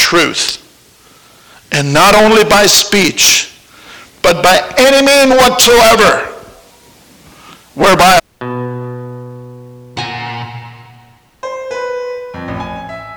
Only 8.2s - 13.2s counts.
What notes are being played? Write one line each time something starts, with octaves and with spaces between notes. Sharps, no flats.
B2
A#2 F#5 G#5 A#5
C5
B4
F2
A1
G#5
E5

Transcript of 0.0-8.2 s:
truth. And not only by speech, but by any mean whatsoever, whereby